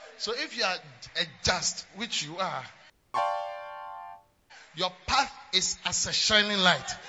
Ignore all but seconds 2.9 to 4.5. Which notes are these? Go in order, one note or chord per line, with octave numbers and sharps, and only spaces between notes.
D5 F5 G5 A5 C6 C#6